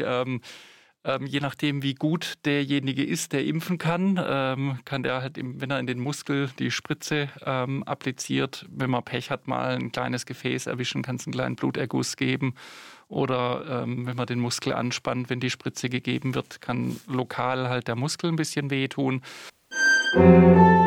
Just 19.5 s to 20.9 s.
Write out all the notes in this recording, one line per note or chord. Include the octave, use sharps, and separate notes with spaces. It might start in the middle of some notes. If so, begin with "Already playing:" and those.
G6
F2 C3 F#3 C4
A4